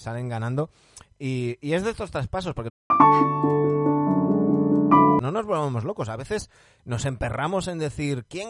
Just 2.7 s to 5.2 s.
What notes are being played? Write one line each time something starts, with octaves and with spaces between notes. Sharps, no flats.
D6
D3 A5 C#6
D3
D3
D4
D4
F#2
G#3
D3
D4
D3 B5 D6